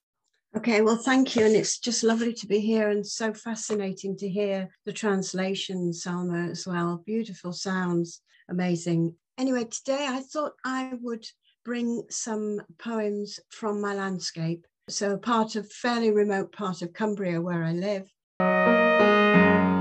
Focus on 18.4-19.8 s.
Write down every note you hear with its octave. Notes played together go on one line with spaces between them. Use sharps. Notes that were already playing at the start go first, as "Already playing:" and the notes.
Already playing: F#3 D#5
A#3
G#3
F#2